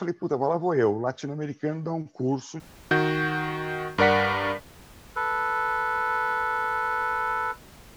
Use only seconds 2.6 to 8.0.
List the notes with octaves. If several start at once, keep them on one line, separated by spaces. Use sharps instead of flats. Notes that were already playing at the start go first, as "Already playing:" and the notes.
D#3 F#4 G6
G2 A#4 D5 F#5 B6
A4 B4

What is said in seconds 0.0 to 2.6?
falei, puta, lá vou eu, latino-americano dá um curso